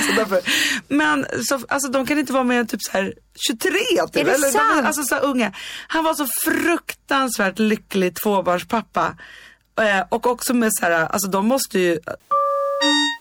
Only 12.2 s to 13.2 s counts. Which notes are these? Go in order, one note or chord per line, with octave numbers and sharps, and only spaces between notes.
C#5 D6
D4 A#5